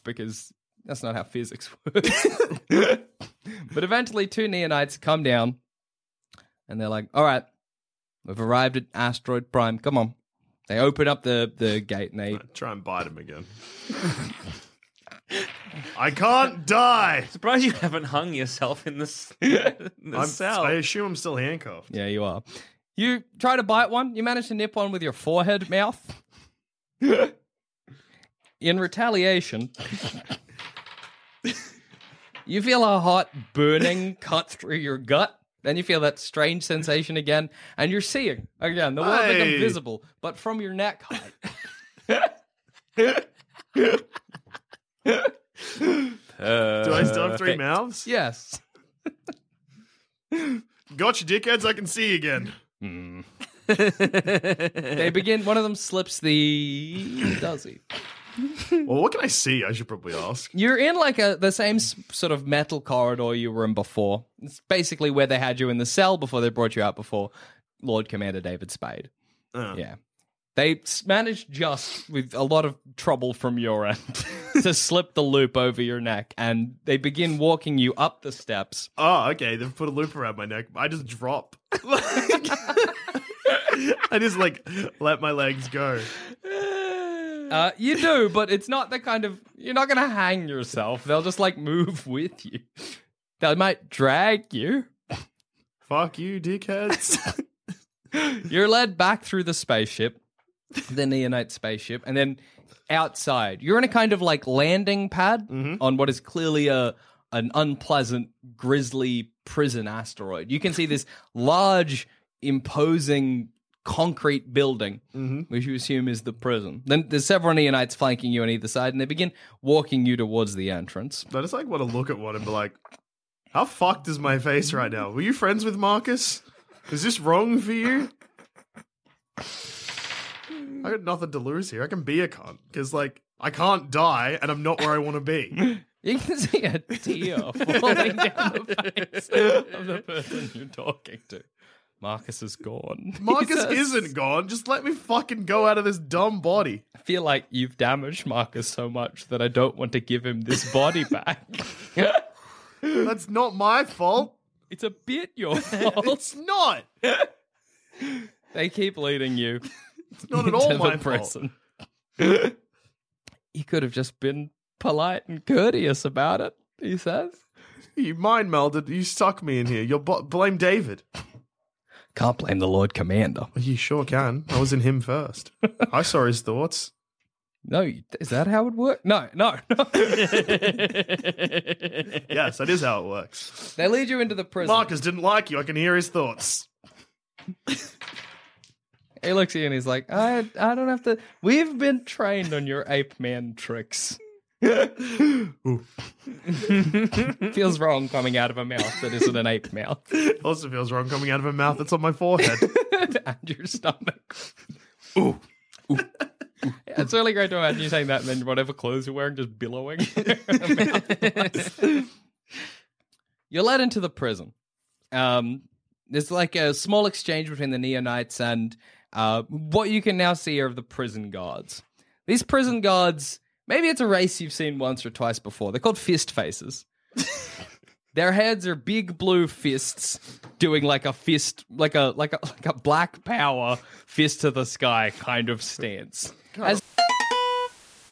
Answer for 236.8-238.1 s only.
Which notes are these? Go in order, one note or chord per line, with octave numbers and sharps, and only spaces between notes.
F5
B5
A#5
B4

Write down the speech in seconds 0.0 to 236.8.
because that's not how physics works. but eventually, two neonites come down and they're like, all right, we've arrived at Asteroid Prime. Come on. They open up the, the gate and they. Try and bite him again. I can't die. Surprised you haven't hung yourself in the, in the I'm, cell. I assume I'm still handcuffed. Yeah, you are. You try to bite one. You manage to nip one with your forehead mouth. In retaliation, you feel a hot burning cut through your gut. Then you feel that strange sensation again, and you're seeing again. The world Hey. becomes visible, but from your neck height. Do I still have three mouths? Yes. Gotcha, dickheads. I can see again. They begin. One of them slips the. Does he? Well, what can I see? I should probably ask. You're in like a the same s- sort of metal corridor you were in before. It's basically where they had you in the cell before they brought you out before Lord Commander David Spade. Uh, Yeah. They s- managed just with a lot of trouble from your end to slip the loop over your neck and they begin walking you up the steps. Oh, okay. They've put a loop around my neck. I just drop. I just like let my legs go. Uh, you do, but it's not the kind of you're not gonna hang yourself. They'll just like move with you. They might drag you. Fuck you, dickheads. You're led back through the spaceship, the Neonite spaceship, and then outside. You're in a kind of like landing pad mm-hmm. on what is clearly a an unpleasant, grisly prison asteroid. You can see this large, imposing concrete building, mm-hmm. which you assume is the prison. Then there's several Neonites flanking you on either side, and they begin walking you towards the entrance. I just like want to look at one and be like, how fucked is my face right now? Were you friends with Marcus? Is this wrong for you? I got nothing to lose here. I can be a cunt because, like, I can't die and I'm not where I want to be. You can see a tear falling down the face of the person you're talking to. Marcus is gone. Marcus He says, isn't gone. Just let me fucking go out of this dumb body. I feel like you've damaged Marcus so much that I don't want to give him this body back. That's not my fault. it's a bit your fault. It's not. they keep leading you It's not at all my the fault. you could have just been polite and courteous about it, he says. You mind melded. You stuck me in here. You'll blame David. Can't blame the Lord Commander. You sure can. I was in him first. I saw his thoughts. No, is that how it works? No, no, no. Yes, that is how it works. they lead you into the prison. Marcus didn't like you. I can hear his thoughts. He looks at you and he's like, I, I don't have to. We've been trained on your ape man tricks. Feels wrong coming out of a mouth that isn't an ape mouth Also feels wrong coming out of a mouth that's on my forehead. and your stomach. Ooh. Ooh. Yeah, it's really great to imagine you saying that and then whatever clothes you're wearing just billowing. you're led into the prison. Um, there's like a small exchange between the Neonites and uh, what you can now see are the prison guards. These prison guards, maybe it's a race you've seen once or twice before. They're called fist faces. Their heads are big blue fists doing like a fist, like a like a like a black power fist to the sky kind of stance. As